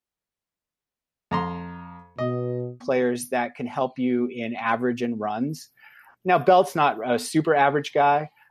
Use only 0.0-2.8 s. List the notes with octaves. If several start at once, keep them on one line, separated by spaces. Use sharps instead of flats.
F2 A#5 C6
B2 D#5